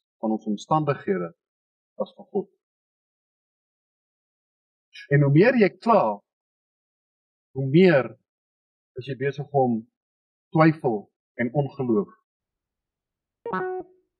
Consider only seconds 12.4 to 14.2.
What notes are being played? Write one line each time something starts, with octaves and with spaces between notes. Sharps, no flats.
A#4
F#3
F#4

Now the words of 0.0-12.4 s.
van ons omstandighede as van God. En hoe meer jy kla, hoe meer is jy besig om twyfel en ongeloof